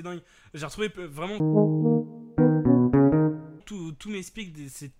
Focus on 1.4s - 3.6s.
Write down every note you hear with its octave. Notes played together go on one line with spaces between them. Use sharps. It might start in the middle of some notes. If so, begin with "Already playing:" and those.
Already playing: D#3
G#3
A#3
D#3 B3
B2 C#4
C#3 C#4
D#3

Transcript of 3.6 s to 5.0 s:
tous mes speaks. C'est